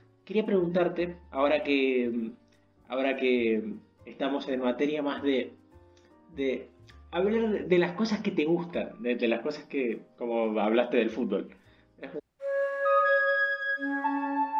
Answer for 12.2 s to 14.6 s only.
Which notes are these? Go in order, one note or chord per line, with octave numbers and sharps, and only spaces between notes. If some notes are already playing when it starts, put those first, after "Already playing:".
C#5
D#6
G#6
C#4
A5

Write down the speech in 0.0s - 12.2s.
quería preguntarte, ahora que, ahora que estamos en materia más de de hablar de las cosas que te gustan, de, las cosas que, como hablaste del fútbol.